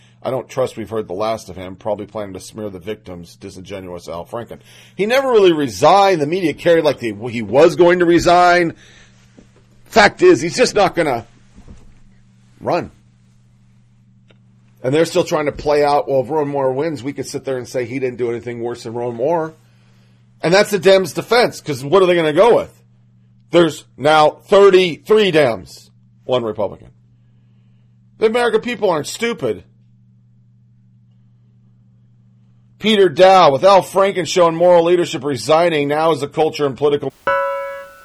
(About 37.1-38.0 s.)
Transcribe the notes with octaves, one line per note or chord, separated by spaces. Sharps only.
C#5 B5 E6 F#6